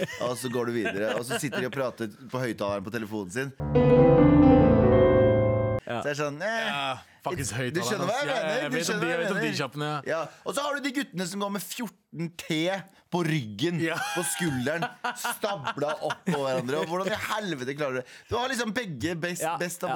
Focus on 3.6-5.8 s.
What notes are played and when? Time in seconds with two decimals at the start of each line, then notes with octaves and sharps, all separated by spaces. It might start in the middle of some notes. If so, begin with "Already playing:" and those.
Already playing: D2
3.75 F#1 B3
3.90 B3
3.97 E3 C4
4.18 E2 D4
4.39 C3 C4
4.51 B3
4.60 A1 A3
4.71 B3
4.82 G2 F#4
4.92 C5
5.03 A2